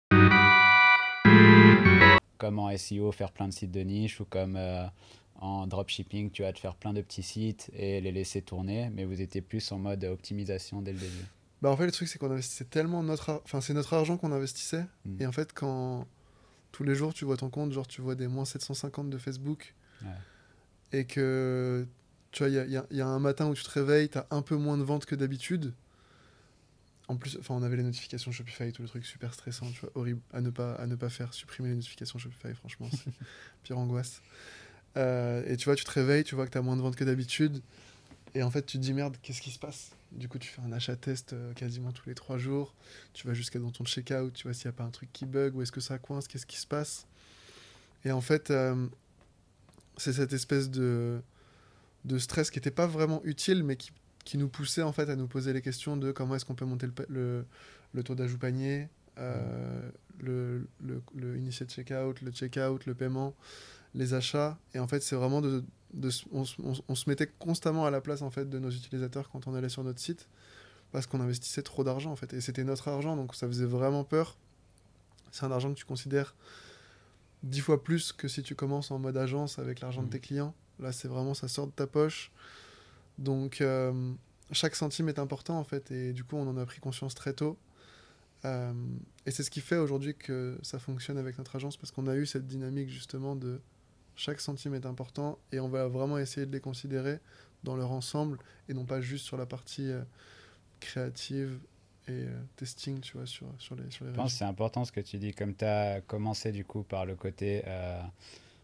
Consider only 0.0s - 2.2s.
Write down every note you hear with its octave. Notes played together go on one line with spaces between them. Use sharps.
G2 F#3 D#4
F#5 B5 D6
A2 F3 G3 G#3 B5
F#2 G3 C#6
E4 G#4 B4 C#5 A#5 B5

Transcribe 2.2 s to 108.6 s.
comme en SEO, faire plein de sites de niche ou comme euh, en dropshipping, tu vas te faire plein de petits sites et les laisser tourner, mais vous étiez plus en mode optimisation dès le début. Bah en fait, le truc, c'est qu'on investissait tellement notre, enfin, c'est notre argent qu'on investissait. Hmm. Et en fait, quand tous les jours, tu vois ton compte, genre, tu vois des moins 750 de Facebook et que tu vois, il y a, y a, un matin où tu te réveilles, tu as un peu moins de ventes que d'habitude. En plus, enfin, on avait les notifications Shopify, tout le truc super stressant, tu vois, horrible à ne pas, à ne pas faire, supprimer les notifications Shopify, franchement, c'est pire angoisse. Euh, et tu vois, tu te réveilles, tu vois que tu as moins de ventes que d'habitude. Et en fait, tu te dis merde, qu'est-ce qui se passe? Du coup, tu fais un achat test euh, quasiment tous les trois jours. Tu vas jusqu'à dans ton checkout, tu vois s'il n'y a pas un truc qui bug ou est-ce que ça coince, qu'est-ce qui se passe? Et en fait, euh, c'est cette espèce de, de stress qui n'était pas vraiment utile, mais qui qui nous poussait en fait à nous poser les questions de comment est-ce qu'on peut monter le, le, le taux d'ajout panier, euh, le, le, le initié de checkout, le checkout, le paiement, les achats. Et en fait, c'est vraiment de, de on, on, on, se mettait constamment à la place en fait de nos utilisateurs quand on allait sur notre site parce qu'on investissait trop d'argent en fait et c'était notre argent donc ça faisait vraiment peur. C'est un argent que tu considères dix fois plus que si tu commences en mode agence avec l'argent mmh. de tes clients. Là, c'est vraiment ça sort de ta poche. Donc, euh, chaque centime est important, en fait, et du coup, on en a pris conscience très tôt. Euh, et c'est ce qui fait aujourd'hui que ça fonctionne avec notre agence, parce qu'on a eu cette dynamique, justement, de chaque centime est important, et on va vraiment essayer de les considérer dans leur ensemble, et non pas juste sur la partie euh, créative et euh, testing, tu vois, sur, sur les, sur les Je pense que c'est important ce que tu dis, comme tu as commencé, du coup, par le côté...